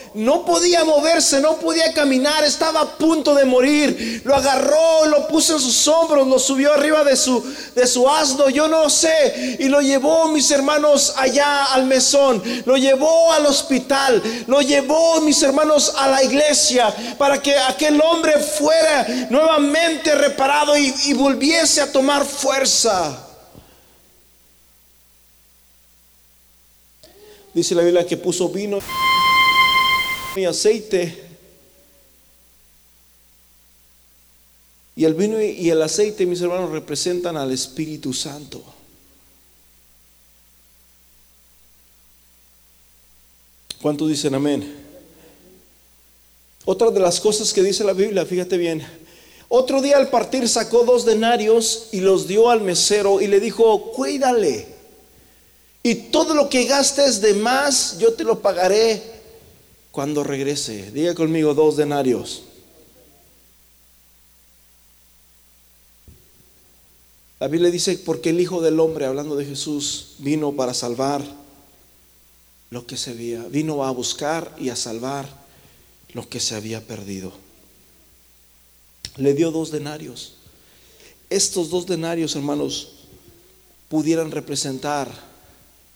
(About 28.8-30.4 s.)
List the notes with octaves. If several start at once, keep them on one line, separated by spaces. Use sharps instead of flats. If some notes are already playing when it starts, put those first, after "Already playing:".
C6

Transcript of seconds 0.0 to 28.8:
no podía moverse, no podía caminar, estaba a punto de morir. Lo agarró, lo puso en sus hombros, lo subió arriba de su, de su asno, yo no sé, y lo llevó, mis hermanos, allá al mesón, lo llevó al hospital, lo llevó, mis hermanos, a la iglesia, para que aquel hombre fuera nuevamente reparado y, y volviese a tomar fuerza. Dice la Biblia que puso vino